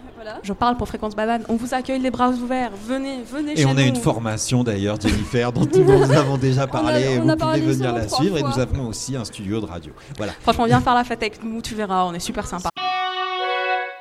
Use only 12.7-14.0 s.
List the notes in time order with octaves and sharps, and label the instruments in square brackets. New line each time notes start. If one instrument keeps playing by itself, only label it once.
[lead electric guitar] F#4 [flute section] F#5 D6
[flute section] B4 C#5 F#5